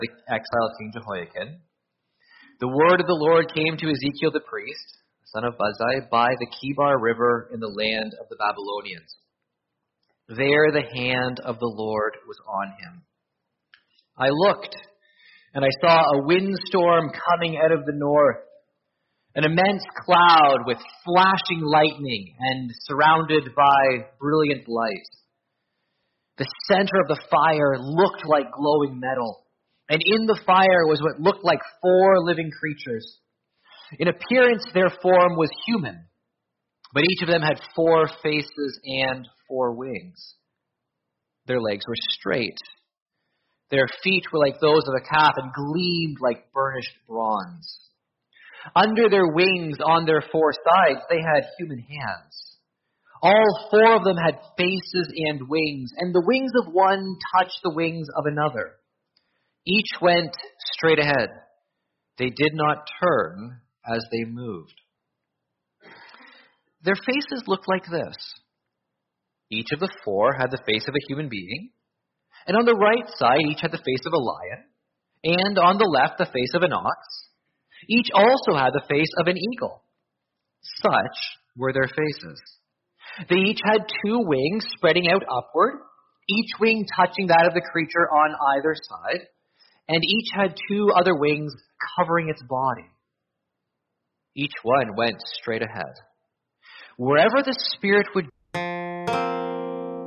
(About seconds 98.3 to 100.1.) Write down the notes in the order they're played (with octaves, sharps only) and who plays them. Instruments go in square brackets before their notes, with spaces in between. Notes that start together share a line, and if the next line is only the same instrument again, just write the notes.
[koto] F3
A#3
C4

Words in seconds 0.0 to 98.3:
the exile of King Jehoiachin. The word of the Lord came to Ezekiel the priest, son of Buzi, by the Kebar River in the land of the Babylonians. There the hand of the Lord was on him. I looked, and I saw a windstorm coming out of the north, an immense cloud with flashing lightning and surrounded by brilliant light. The center of the fire looked like glowing metal, and in the fire was what looked like four living creatures. In appearance, their form was human, but each of them had four faces and four wings. Their legs were straight. Their feet were like those of a calf and gleamed like burnished bronze. Under their wings, on their four sides, they had human hands. All four of them had faces and wings, and the wings of one touched the wings of another. Each went straight ahead. They did not turn as they moved. Their faces looked like this. Each of the four had the face of a human being, and on the right side each had the face of a lion, and on the left the face of an ox. Each also had the face of an eagle. Such were their faces. They each had two wings spreading out upward, each wing touching that of the creature on either side, and each had two other wings covering its body. Each one went straight ahead. Wherever the Spirit would